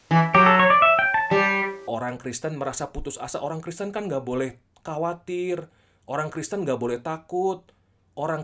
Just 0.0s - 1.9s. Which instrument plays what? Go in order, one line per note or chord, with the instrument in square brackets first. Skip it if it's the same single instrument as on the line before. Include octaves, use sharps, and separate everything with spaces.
[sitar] E3
[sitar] F#3 [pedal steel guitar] G4
[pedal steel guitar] A4
C#5
D5
E5
G5
A5
[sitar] G3 [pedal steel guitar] A5